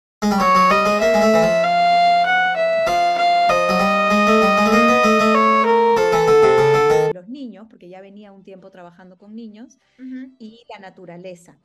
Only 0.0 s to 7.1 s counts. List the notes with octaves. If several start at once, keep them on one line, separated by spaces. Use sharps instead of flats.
G#3
G3
F#3 C#5
F#3
G3 D#5
G#3
A#3 E5
G#3
A3
E3
F3
F5
F#5
E5
F3 F5
F5
F3 D#5
F#3
G3
G#3
A3
G3
G#3
A3
A#3 D#5
B3
A3
A3
C#5
A#4
F3 A4
E3
D3
C3
C#3
D3
D#3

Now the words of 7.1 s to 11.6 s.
los niños, porque ya venía un tiempo trabajando con niños, y la naturaleza.